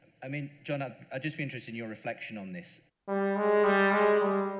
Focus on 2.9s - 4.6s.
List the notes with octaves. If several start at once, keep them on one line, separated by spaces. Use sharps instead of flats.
G3
G#3
G3
G#3
G3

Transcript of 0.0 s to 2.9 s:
I mean, John, I'd, I'd, just be interested in your reflection on this,